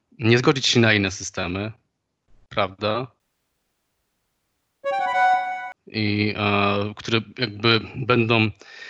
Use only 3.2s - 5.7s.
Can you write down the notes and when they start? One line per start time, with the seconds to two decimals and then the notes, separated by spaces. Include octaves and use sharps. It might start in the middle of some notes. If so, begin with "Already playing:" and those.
4.85 C#5
4.92 G5
4.99 F#5
5.06 B5
5.14 F#5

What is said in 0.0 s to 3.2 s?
nie zgodzić się na inne systemy, prawda?